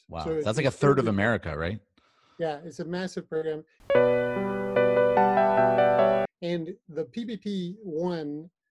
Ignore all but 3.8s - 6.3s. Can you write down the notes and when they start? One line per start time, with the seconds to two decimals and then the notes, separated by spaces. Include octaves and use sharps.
3.90 C#5
3.95 B2 B4 D5
4.36 G3
4.76 B2 B4 D5
4.96 B4 D5
5.17 G3 F#5 A5
5.37 E5 G5
5.57 B2 E5 G5
5.78 D5 F#5
5.98 G3 C#5 E5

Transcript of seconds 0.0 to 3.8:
Wow, so that's like a third of America, right? Yeah, it's a massive program,